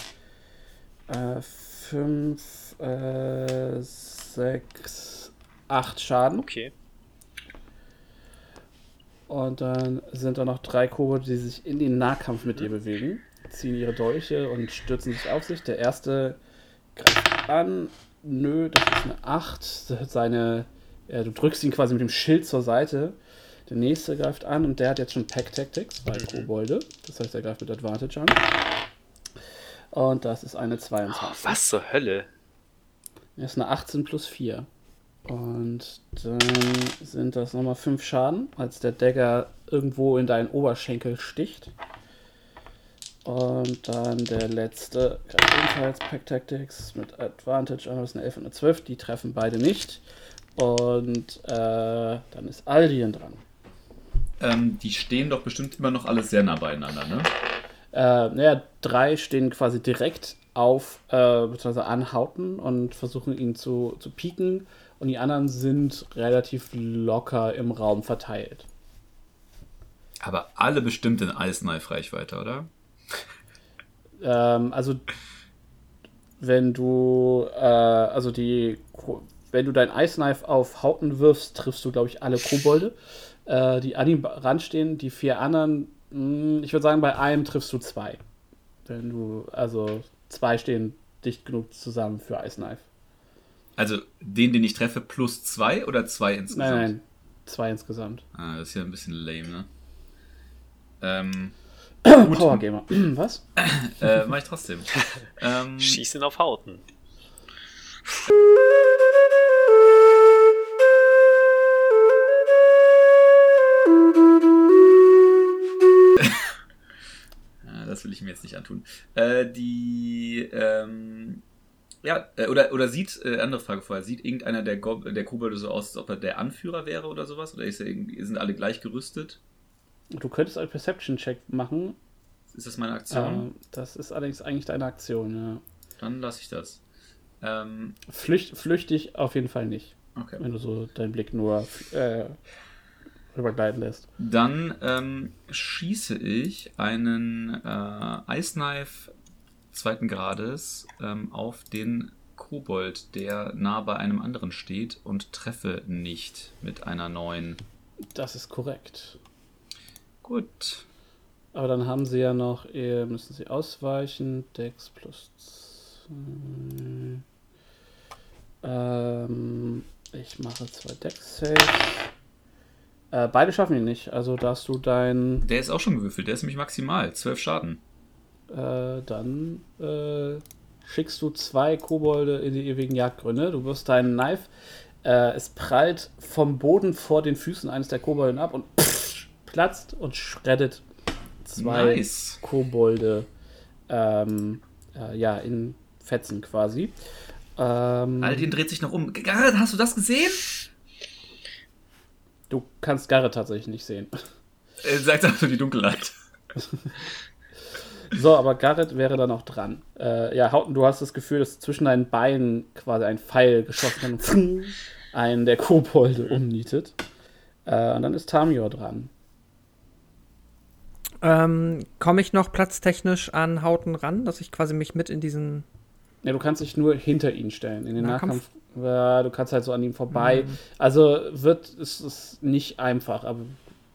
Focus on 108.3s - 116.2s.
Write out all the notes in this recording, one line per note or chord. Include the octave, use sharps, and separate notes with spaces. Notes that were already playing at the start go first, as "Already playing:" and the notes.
Already playing: G#4
C5
C#5
C5
C5
C#5
C#5
C5
A4
C5
A4
C5
C#5
C#5
C5
E4
E4
E4
F#4
F#4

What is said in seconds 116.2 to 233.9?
Ja, das will ich mir jetzt nicht antun. Äh, die, ähm, ja, äh, oder, oder sieht, äh, andere Frage vorher, sieht irgendeiner der, Gob der Kobolde so aus, als ob er der Anführer wäre oder sowas? Oder ist er irgendwie, sind alle gleich gerüstet? Du könntest einen Perception-Check machen. Ist das meine Aktion? Ähm, das ist allerdings eigentlich deine Aktion, ja. Dann lasse ich das. Ähm, Flücht, flüchtig auf jeden Fall nicht. okay. Wenn du so deinen Blick nur rübergleiten lässt. Dann ähm, schieße ich einen äh, Ice Knife zweiten Grades ähm, auf den Kobold, der nah bei einem anderen steht und treffe nicht mit einer neuen. Das ist korrekt. Gut. Aber dann haben sie ja noch, äh, müssen sie ausweichen. Dex plus 2. Ähm, ich mache zwei Dex Saves. Äh, beide schaffen ihn nicht. Also darfst du dein. Der ist auch schon gewürfelt, der ist nämlich maximal. 12 Schaden. Äh, dann äh, schickst du zwei Kobolde in die ewigen Jagdgründe. Du wirst deinen Knife. Äh, es prallt vom Boden vor den Füßen eines der Kobolden ab und platzt und schreddet zwei Nice. Kobolde ähm, äh, ja, in Fetzen quasi. Ähm, Aldin dreht sich noch um. Garrett, hast du das gesehen? Du kannst Garrett tatsächlich nicht sehen. Er sagt auch für die Dunkelheit. So, aber Garrett wäre dann auch dran. Äh, ja, Hauten, du hast das Gefühl, dass zwischen deinen Beinen quasi ein Pfeil geschossen hat und einen der Kobolde umnietet. Äh, und dann ist Tamior dran. Ähm, Komme ich noch platztechnisch an Hauten ran, dass ich quasi mich mit in diesen. Ja, du kannst dich nur hinter ihn stellen. In den Nahkampf? Nahkampf. Ja, du kannst halt so an ihm vorbei. Also wird es ist nicht einfach, aber